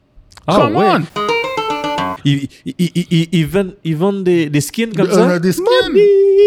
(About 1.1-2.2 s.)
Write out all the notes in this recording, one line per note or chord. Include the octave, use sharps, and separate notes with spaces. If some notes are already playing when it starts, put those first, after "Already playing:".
G#3
A#4
C5
A4
D4
D4
F#2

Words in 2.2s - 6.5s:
Ils, ils, ils, vendent, ils vendent des, des skins comme On ça? a des skins.